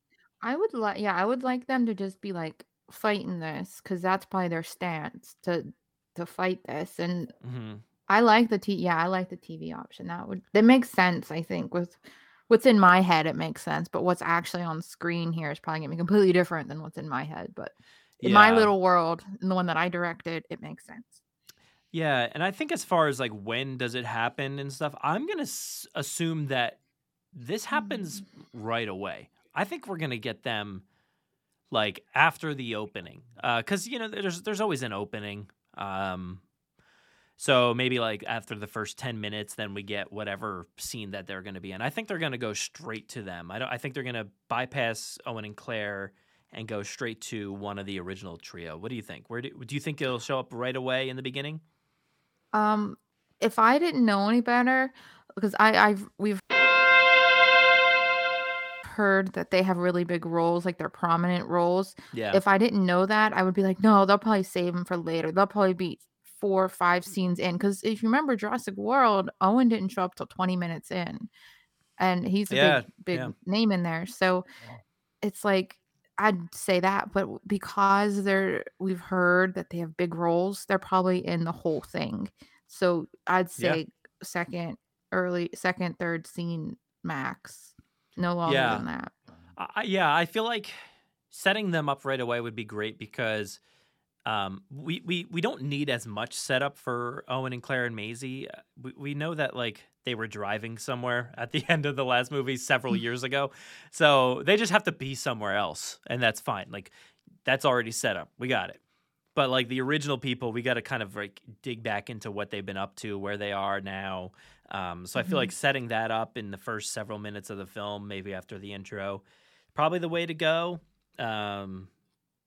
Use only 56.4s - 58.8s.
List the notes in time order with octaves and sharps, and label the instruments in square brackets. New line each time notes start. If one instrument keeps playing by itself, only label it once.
[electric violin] C5 F5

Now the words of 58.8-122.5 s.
heard that they have really big roles, like they're prominent roles. Yeah. If I didn't know that, I would be like, no, they'll probably save them for later. They'll probably be four or five scenes in. Because if you remember Jurassic World, Owen didn't show up till 20 minutes in. And he's a Yeah, big, big yeah. name in there. So it's like I'd say that, but because they're we've heard that they have big roles, they're probably in the whole thing. So I'd Yeah. Second, early, second, third scene max. No longer Yeah. than that. I, I- yeah, I feel like setting them up right away would be great because um, we, we we don't need as much setup for Owen and Claire and Maisie. Uh, We, we know that like they were driving somewhere at the end of the last movie several years ago, so they just have to be somewhere else, and that's fine. Like that's already set up. We got it. But like the original people, we got to kind of like dig back into what they've been up to, where they are now. Um, so I feel Mhm. like setting that up in the first several minutes of the film, maybe after the intro, probably the way to go. Um,